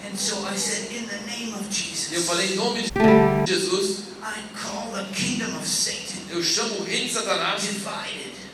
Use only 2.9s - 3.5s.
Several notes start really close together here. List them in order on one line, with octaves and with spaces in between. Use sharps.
G4 A3 D3 G3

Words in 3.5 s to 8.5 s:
Jesus, I call the kingdom of Satan eu chamo o reino de Satanás divided